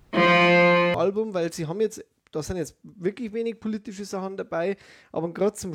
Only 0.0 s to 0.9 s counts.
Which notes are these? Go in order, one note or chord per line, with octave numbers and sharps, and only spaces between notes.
F3